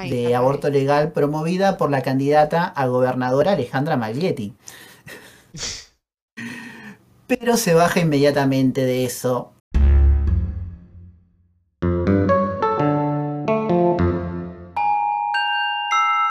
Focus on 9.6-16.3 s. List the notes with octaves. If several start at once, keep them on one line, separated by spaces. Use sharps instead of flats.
C#2 G#2
F2
F2
G2
C#5
A4
D3
A3
F3
F2
G#5 A#5
G6 F7
E6 C7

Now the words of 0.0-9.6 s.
Ay, de aborto legal promovida por la candidata a gobernadora Alejandra Maglietti. Pero se baja inmediatamente de eso